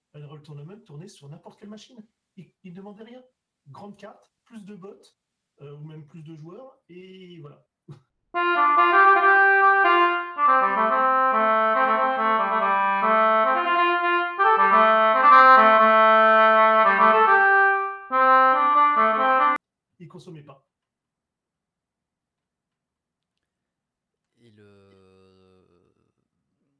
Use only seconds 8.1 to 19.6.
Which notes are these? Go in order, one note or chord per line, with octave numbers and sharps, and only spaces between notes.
F4
D4
F4
G4
G4
F4
G4
G4
F4
D4
C4
G3
A3
C4
A3
C4
A3
C4
A3
G3
A3
G3
A3
C4
F4
F4
F4
F4
G4
A4
G3
A3
C4
D4
C4
A3
A3
G3
A3
A4
G4
C4
D4
D4
A3
A3
C4
D4